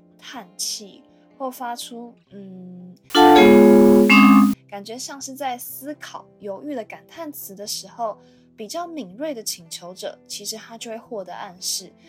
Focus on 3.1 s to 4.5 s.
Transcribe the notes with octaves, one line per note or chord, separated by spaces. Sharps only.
D4 F4 A4 F5 F#5 A5
G#3 B3 F4 G#4 C#5
G#3 C4 C#4 D6 D#6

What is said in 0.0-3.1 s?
叹气，或发出“嗯”，